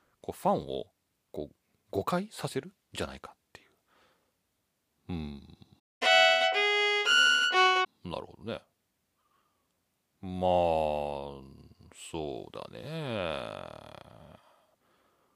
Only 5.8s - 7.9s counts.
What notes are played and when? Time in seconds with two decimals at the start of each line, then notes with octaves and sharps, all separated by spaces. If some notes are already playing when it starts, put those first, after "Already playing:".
6.02 E5 F#5
6.54 G#4
7.06 F6 F#6
7.53 F#4